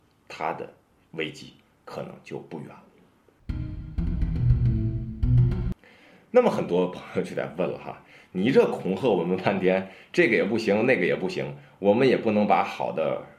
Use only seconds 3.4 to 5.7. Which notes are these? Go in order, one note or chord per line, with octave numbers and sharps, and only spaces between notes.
D#3
E3
D#3
D3
B2
A#2
A2
B2
F3
F#3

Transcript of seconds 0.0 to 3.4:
他的危机可能就不远了。